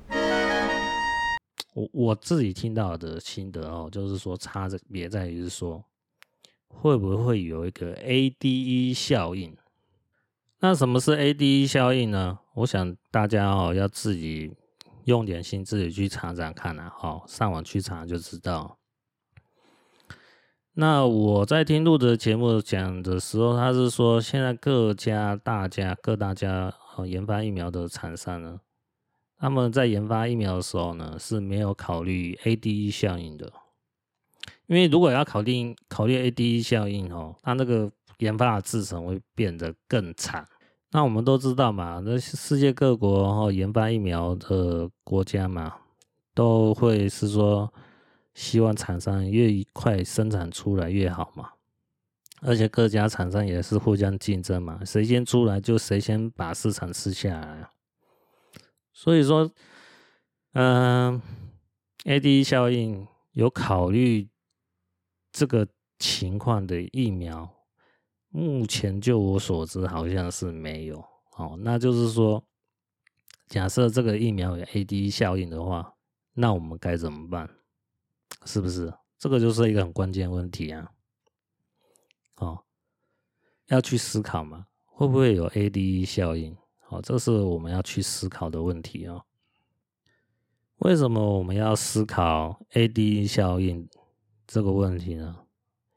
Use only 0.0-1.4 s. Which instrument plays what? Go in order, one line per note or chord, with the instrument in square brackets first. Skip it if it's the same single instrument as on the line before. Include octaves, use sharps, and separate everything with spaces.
[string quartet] G#3 C#4 E4 A#4 D#5 [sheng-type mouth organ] A#5
[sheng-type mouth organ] F#5
G#5
A#5